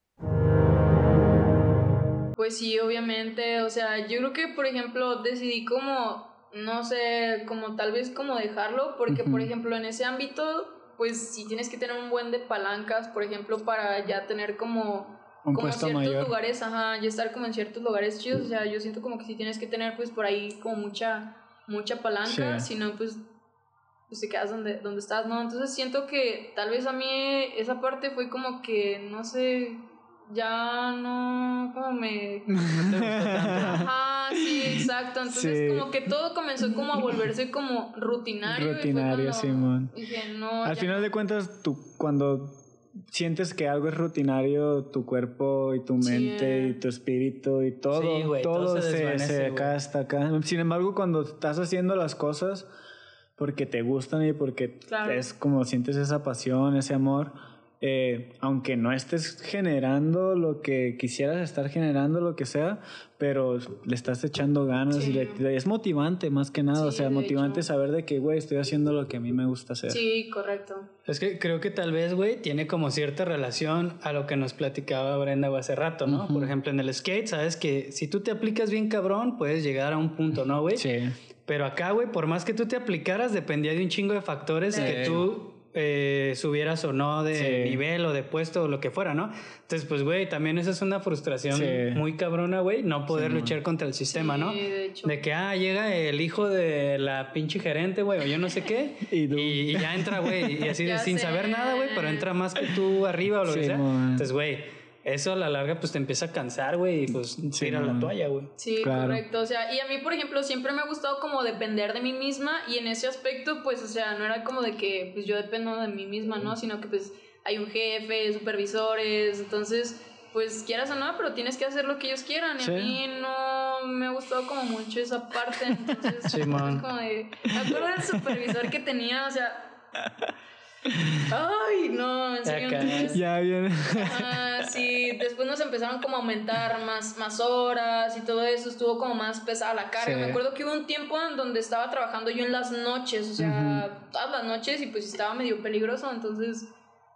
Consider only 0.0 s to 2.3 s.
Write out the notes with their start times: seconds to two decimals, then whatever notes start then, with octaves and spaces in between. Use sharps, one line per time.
0.22 E2 G#2 C3 D#3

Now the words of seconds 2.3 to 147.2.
Pues sí, obviamente. O sea, yo creo que, por ejemplo, decidí como, no sé, como tal vez como dejarlo, porque, por ejemplo, en ese ámbito, pues sí tienes que tener un buen de palancas, por ejemplo, para ya tener como Un como puesto ciertos mayor. lugares, ajá, ya estar como en ciertos lugares chidos, o sea, yo siento como que sí tienes que tener pues por ahí como mucha, mucha palanca, Sí. si no pues, pues te quedas donde, donde estás, ¿no? Entonces siento que tal vez a mí esa parte fue como que, no sé, ya no, como me... No te gustó tanto. Ajá, sí, exacto. Entonces, Sí. como que todo comenzó como a volverse como rutinario. Rutinario, Simón. Dije, no. Al final de cuentas, tú cuando sientes que algo es rutinario, tu cuerpo y tu Sí. mente y tu espíritu y todo, Sí, güey, todo todo se se, desvanece, se acá hasta acá. Sin embargo, cuando estás haciendo las cosas porque te gustan y porque Claro. es como sientes esa pasión, ese amor, eh, aunque no estés generando lo que quisieras estar generando, lo que sea, pero le estás echando ganas Sí. y le- es motivante más que nada, o sea, motivante hecho. saber de que, güey, estoy haciendo lo que a mí me gusta hacer. Sí, correcto. Es que creo que tal vez, güey, tiene como cierta relación a lo que nos platicaba Brenda hace rato, ¿no? Por ejemplo, en el skate, sabes que si tú te aplicas bien cabrón, puedes llegar a un punto, ¿no, güey? Sí. Pero acá, güey, por más que tú te aplicaras, dependía de un chingo de factores Sí. que tú eh, subieras o no de Sí. nivel o de puesto o lo que fuera, ¿no? Entonces, pues, güey, también esa es una frustración Sí. muy cabrona, güey, no poder Sí, luchar contra el sistema, Sí, ¿no? de hecho. De que, ah, llega el hijo de la pinche gerente, güey, o yo no sé qué, Y ya entra, güey, y así de sin sé. saber nada, güey, pero entra más que tú arriba o lo que sea. Entonces, güey, eso a la larga, pues te empieza a cansar, güey, y pues Sí, tira la toalla, güey. Sí, Claro. correcto. O sea, y a mí, por ejemplo, siempre me ha gustado como depender de mí misma y en ese aspecto, pues, o sea, no era como de que pues yo dependo de mí misma, ¿no? Sino que pues hay un jefe, supervisores, entonces, pues quieras o no, pero tienes que hacer lo que ellos quieran. Y a mí no me ha gustado como mucho esa parte, entonces, Sí, es man. como de... Me acuerdo del supervisor que tenía, o sea... Ay, no, en serio. Acá. entonces- Ya viene. Ah, sí, después nos empezaron como a aumentar más, más horas y todo eso, estuvo como más pesada la carga. Sí. Me acuerdo que hubo un tiempo en donde estaba trabajando yo en las noches, o sea, todas las noches y pues estaba medio peligroso, entonces,